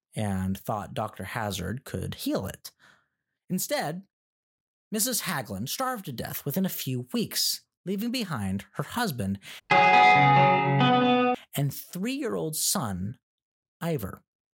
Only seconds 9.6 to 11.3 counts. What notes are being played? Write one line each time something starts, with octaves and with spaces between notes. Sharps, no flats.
F#3 G#4
B3 G#4
C#3
F#3
C#3
B3
B3